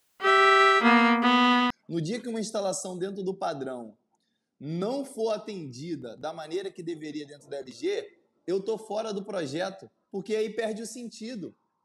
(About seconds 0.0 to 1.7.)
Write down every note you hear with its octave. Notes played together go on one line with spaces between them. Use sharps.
G4 E5
A#3 B3
B3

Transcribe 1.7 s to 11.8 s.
No dia que uma instalação dentro do padrão não for atendida da maneira que deveria dentro da LG, eu tô fora do projeto, porque aí perde o sentido.